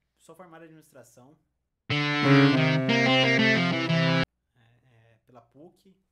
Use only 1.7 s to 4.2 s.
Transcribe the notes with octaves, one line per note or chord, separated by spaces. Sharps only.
D3
C#3
C3 D#3
A#3
C4
A#3
A3
F3
E3
C3 E3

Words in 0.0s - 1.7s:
sou formado em administração